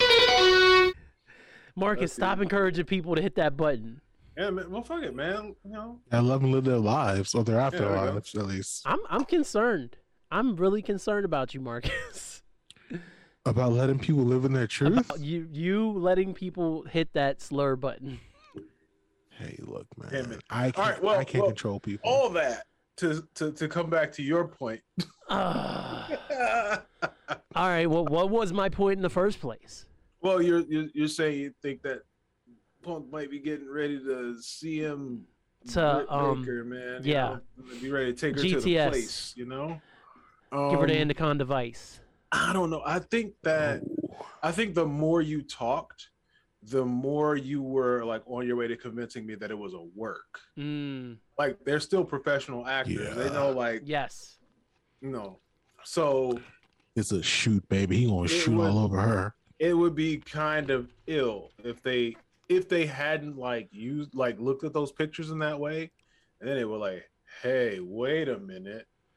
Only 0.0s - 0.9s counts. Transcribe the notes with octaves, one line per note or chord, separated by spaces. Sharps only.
B4
A#4
B4
F#5
F#4